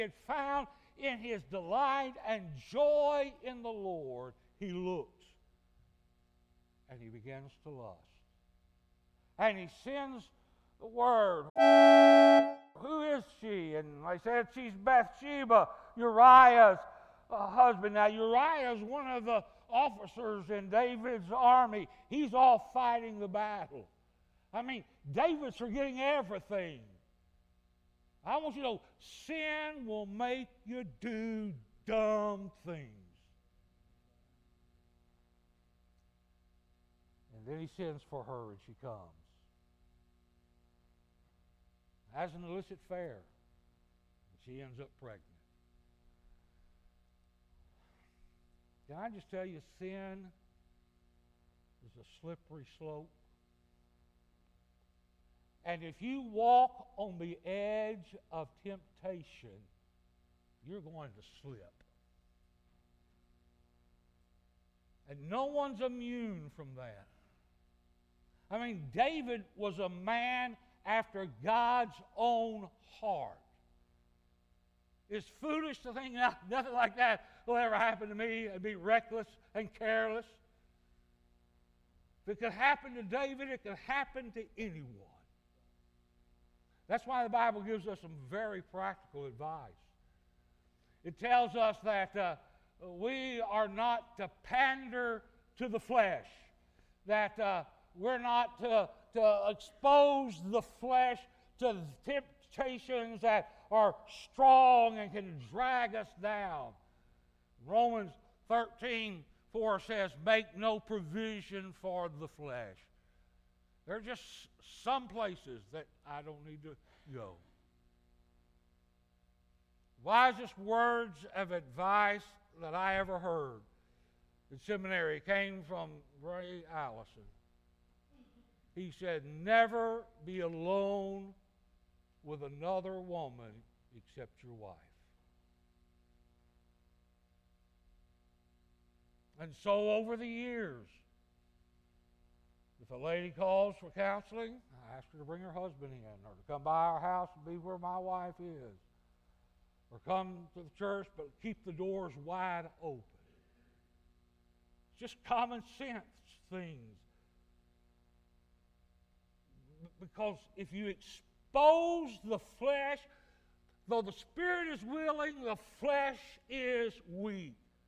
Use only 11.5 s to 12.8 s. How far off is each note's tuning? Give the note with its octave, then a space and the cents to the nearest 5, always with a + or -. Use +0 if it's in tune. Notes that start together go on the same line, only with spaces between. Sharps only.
C#4 +25 E5 +0 G5 +0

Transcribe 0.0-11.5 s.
had found in his delight and joy in the Lord, he looks and he begins to lust. And he sends the word,